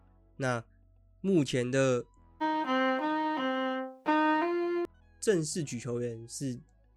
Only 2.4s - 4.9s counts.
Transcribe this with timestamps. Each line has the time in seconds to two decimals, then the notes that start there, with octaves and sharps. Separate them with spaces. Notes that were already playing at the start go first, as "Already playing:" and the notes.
Already playing: D#4
2.67 C4
3.01 D#4
3.37 C4
4.06 D#4
4.42 F4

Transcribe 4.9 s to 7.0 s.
正式举球员是